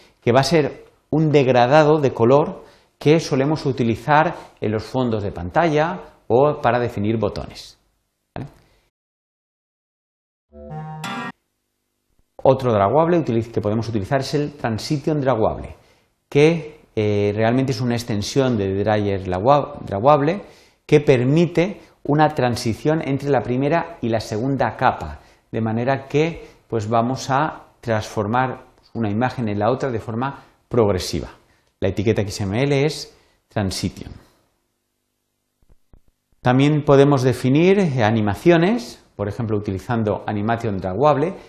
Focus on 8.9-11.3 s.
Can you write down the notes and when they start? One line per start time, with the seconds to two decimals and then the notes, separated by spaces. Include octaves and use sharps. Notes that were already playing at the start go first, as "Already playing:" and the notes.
10.51 D2
10.70 D#3
11.04 C3 G3 A#3
11.15 B3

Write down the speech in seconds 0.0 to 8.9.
que va a ser un degradado de color que solemos utilizar en los fondos de pantalla o para definir botones.